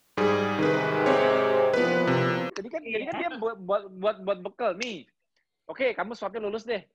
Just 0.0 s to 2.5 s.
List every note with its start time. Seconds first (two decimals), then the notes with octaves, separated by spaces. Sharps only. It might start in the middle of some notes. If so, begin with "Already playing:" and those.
0.17 G#2 G3 G#4
0.59 G#2 C3 D#3 B4
1.06 C4 G4 C#5
1.73 A#2 E3 F3 B3 B4
2.07 C3